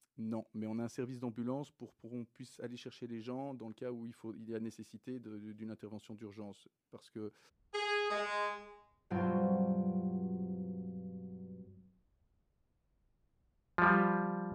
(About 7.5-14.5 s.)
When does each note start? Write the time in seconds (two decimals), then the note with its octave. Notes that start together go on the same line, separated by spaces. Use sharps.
7.74 G#4
8.10 G#3
9.10 G2 B2 F#3 C4 F4 C6
13.78 F3 G3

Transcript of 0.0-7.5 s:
Non, mais on a un service d'ambulance pour pour qu'on puisse aller chercher les gens dans le cas où il faut il y a nécessité d'une intervention d'urgence parce que